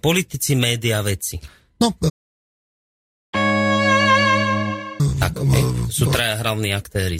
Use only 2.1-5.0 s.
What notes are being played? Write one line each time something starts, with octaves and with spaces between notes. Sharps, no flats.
G#2 C#5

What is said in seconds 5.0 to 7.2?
tak, okay. sú traja hlavní aktéry.